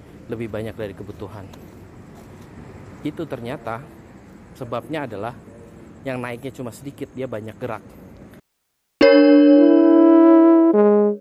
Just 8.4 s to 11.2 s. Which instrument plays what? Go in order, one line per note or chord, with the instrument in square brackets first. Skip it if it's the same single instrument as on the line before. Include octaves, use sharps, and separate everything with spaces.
[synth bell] D4 A#4 C#5
[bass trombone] E4
G#3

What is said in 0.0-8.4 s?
lebih banyak dari kebutuhan. Itu ternyata sebabnya adalah yang naiknya cuma sedikit dia banyak gerak